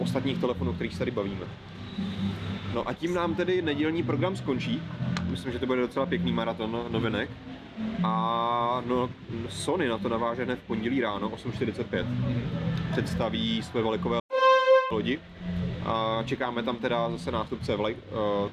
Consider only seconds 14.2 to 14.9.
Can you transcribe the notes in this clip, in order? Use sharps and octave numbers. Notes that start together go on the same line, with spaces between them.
C5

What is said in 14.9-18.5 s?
lodi. A čekáme tam teda zase nástupce vlaj, eh,